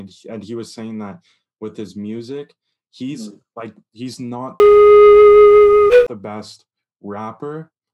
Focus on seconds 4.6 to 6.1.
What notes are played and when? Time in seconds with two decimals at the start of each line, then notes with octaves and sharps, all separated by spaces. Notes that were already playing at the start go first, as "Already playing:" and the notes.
Already playing: G#4
5.91 B4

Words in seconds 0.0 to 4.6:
and he, and he was saying that with his music, he's Mm. like he's not